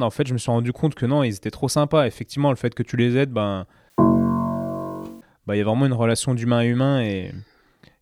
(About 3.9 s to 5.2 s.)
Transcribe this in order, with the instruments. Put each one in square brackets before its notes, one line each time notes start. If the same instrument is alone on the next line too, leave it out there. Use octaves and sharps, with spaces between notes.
[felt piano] F#1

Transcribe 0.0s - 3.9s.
En fait, je me suis rendu compte que non, ils étaient trop sympas. Effectivement, le fait que tu les aides, ben,